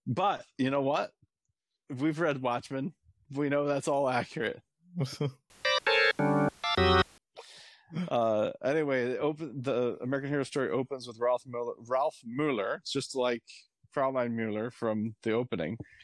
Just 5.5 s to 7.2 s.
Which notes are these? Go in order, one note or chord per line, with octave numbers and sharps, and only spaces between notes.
C5 D5 B5 D6 A#6
A4 A#4 C5 C#5 G#5 A5
D3 G3 C#4 D4
F5 A5 D6 E6
F2 F#3 F#4 G4 D#6 E6